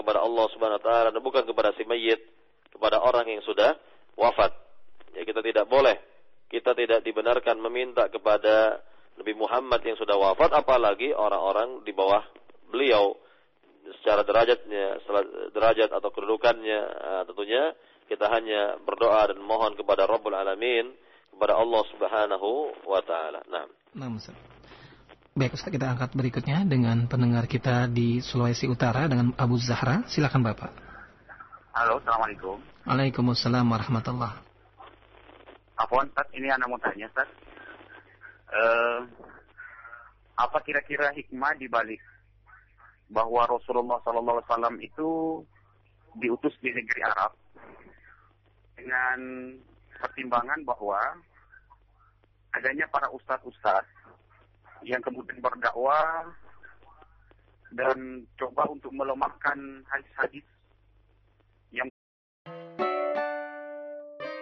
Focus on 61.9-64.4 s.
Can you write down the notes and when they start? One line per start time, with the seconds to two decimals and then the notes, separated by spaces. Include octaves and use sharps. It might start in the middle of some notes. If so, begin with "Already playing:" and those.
62.46 E3
62.79 D4 F#4 C#5 E5
63.15 D5 F#5 A5
64.20 D#4 C5 D5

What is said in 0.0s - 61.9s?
kepada Allah Subhanahu wa taala dan bukan kepada si mayit, kepada orang yang sudah wafat. Ya kita tidak boleh kita tidak dibenarkan meminta kepada Nabi Muhammad yang sudah wafat apalagi orang-orang di bawah beliau secara derajatnya derajat atau kedudukannya eh, tentunya kita hanya berdoa dan mohon kepada Rabbul Alamin kepada Allah Subhanahu wa taala. Nah. Nah, Baik, Ustaz, kita angkat berikutnya dengan pendengar kita di Sulawesi Utara dengan Abu Zahra. Silakan Bapak. Halo, Assalamualaikum. Waalaikumsalam warahmatullahi Afwan, Ustaz, ini anak mau tanya, Ustaz. Uh, apa kira-kira hikmah di balik bahwa Rasulullah SAW itu diutus di negeri Arab dengan pertimbangan bahwa adanya para ustadz-ustadz yang kemudian berdakwah dan coba untuk melemahkan hadis-hadis yang